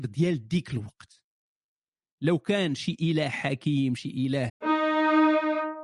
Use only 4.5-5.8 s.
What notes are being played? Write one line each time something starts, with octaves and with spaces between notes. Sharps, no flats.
D#4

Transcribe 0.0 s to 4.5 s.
ديال ديك الوقت. لو كان شي إله حكيم شي إله